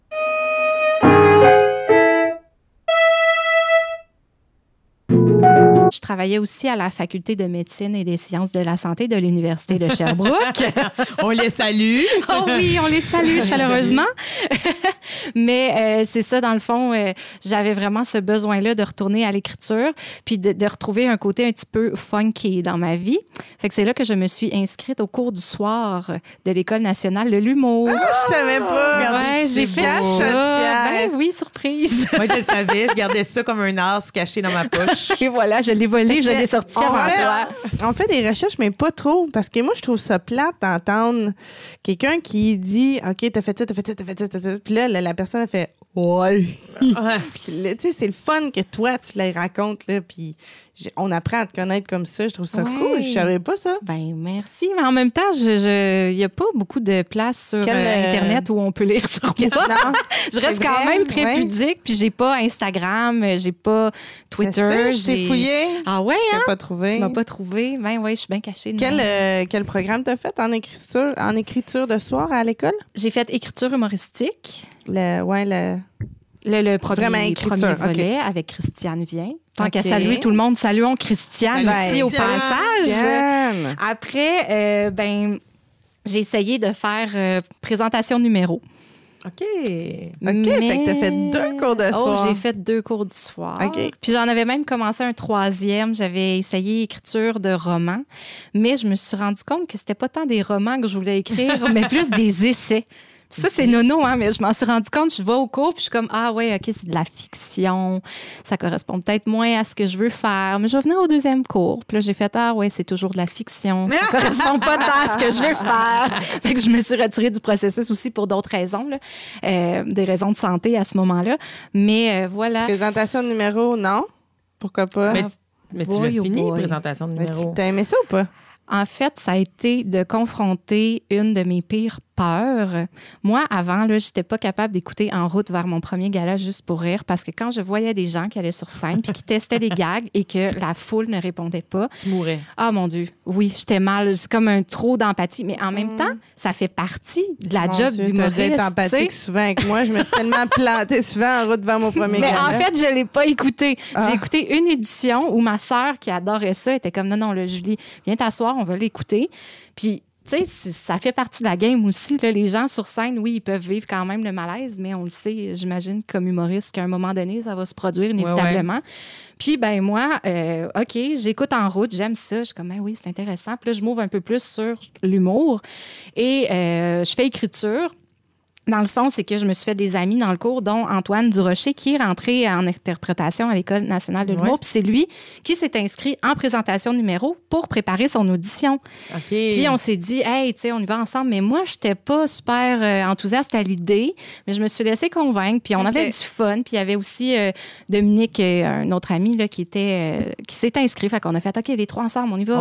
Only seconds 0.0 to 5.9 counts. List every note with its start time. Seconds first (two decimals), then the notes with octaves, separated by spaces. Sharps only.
0.14 D#5
1.03 G2 D#3 G#4
1.41 C5 F#5
1.89 E4 A4
2.88 E5
5.09 B2 F3 A3 A#3 F4 B4
5.27 E4 G#4
5.39 F#3 F#5
5.56 A#2 F3 F4 G4 G#4 D5
5.75 E4 F#4 G4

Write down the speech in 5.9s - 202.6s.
Je travaillais aussi à la faculté de médecine et des sciences de la santé de l'Université de Sherbrooke. on les salue. oh oui, on les salue chaleureusement. Mais euh, c'est ça, dans le fond, euh, j'avais vraiment ce besoin-là de retourner à l'écriture, puis de, de, retrouver un côté un petit peu funky dans ma vie. Fait que c'est là que je me suis inscrite au cours du soir de l'École nationale de l'humour. Ah, je savais pas. Ouais, j'ai fait ça. Ben oui, surprise. Moi, je le savais. Je gardais ça comme un as caché dans ma poche. Et voilà, je l'ai volé, je l'ai sorti avant toi. On fait des recherches, mais pas trop. Parce que moi, je trouve ça plate d'entendre quelqu'un qui dit OK, t'as fait ça, t'as fait ça, t'as fait ça, t'as fait ça. Puis là, la, personne a fait Ouais. tu sais, c'est le fun que toi, tu les racontes, là. Puis on apprend à te connaître comme ça. Je trouve ça cool. Je savais pas ça. Ben merci. Mais en même temps, il je, n'y a pas beaucoup de place sur euh, euh, Internet où on peut lire sur moi. Non, je reste quand même très pudique. Puis j'ai pas Instagram, j'ai pas Twitter. J'ai fouillé. Ah ouais, hein? pas trouvé. Tu m'as pas trouvé. Ben ouais, je suis bien cachée. Quel, euh, quel programme t'as fait en écriture, en écriture de soir à l'école? J'ai fait écriture humoristique. Le, ouais, le... Le, le premier, premier volet avec Christiane Vient. Tant qu'à saluer tout le monde, saluons Christiane aussi au passage. Après, euh, ben, j'ai essayé de faire euh, présentation numéro. OK. OK. Fait que t'as fait deux cours de oh, soir. Oh, j'ai fait deux cours du soir. OK. Puis j'en avais même commencé un troisième. J'avais essayé écriture de romans. Mais je me suis rendu compte que c'était pas tant des romans que je voulais écrire, mais plus des essais. Ça, c'est nono, hein, mais je m'en suis rendu compte. Je vais au cours, puis je suis comme, ah ouais, OK, c'est de la fiction. Ça correspond peut-être moins à ce que je veux faire. Mais je vais venir au deuxième cours. Puis là, j'ai fait, ah ouais, c'est toujours de la fiction. Ça correspond pas tant à ce que je veux faire. fait que je me suis retirée du processus aussi pour d'autres raisons, là. Euh, des raisons de santé à ce moment-là. Mais euh, voilà. Présentation de numéro, non? Pourquoi pas? Mais tu, mais tu l'as fini, présentation de numéro. T'as aimé ça ou pas? En fait, ça a été de confronter une de mes pires peur. Moi, avant, là, j'étais pas capable d'écouter en route vers mon premier gala juste pour rire parce que quand je voyais des gens qui allaient sur scène puis qui testaient des gags et que la foule ne répondait pas. Tu mourrais. Ah, mon Dieu. Oui, j'étais mal. C'est comme un trop d'empathie. Mais en même mm. temps, ça fait partie de la job du d'être empathique souvent avec moi. Je me suis tellement plantée souvent en route vers mon premier mais gala. Mais en fait, je l'ai pas écouté. J'ai ah. écouté une édition où ma sœur qui adorait ça était comme non, non, le Julie, viens t'asseoir, on va l'écouter. Puis tu sais, ça fait partie de la game aussi. Là. Les gens sur scène, oui, ils peuvent vivre quand même le malaise, mais on le sait, j'imagine, comme humoriste, qu'à un moment donné, ça va se produire inévitablement. Puis, ben moi, euh, OK, j'écoute en route, j'aime ça. Je suis comme, ben oui, c'est intéressant. Puis là, je m'ouvre un peu plus sur l'humour et euh, je fais écriture. Dans le fond, c'est que je me suis fait des amis dans le cours, dont Antoine Durocher, qui est rentré en interprétation à l'École nationale de l'humour. Puis c'est lui qui s'est inscrit en présentation numéro pour préparer son audition. Puis on s'est dit, hey, tu sais, on y va ensemble. Mais moi, je n'étais pas super euh, enthousiaste à l'idée, mais je me suis laissée convaincre. Puis on avait du fun. Puis il y avait aussi euh, Dominique, euh, un autre ami, là, qui était qui s'est inscrit. Fait qu'on a fait, OK, les trois ensemble, on y va.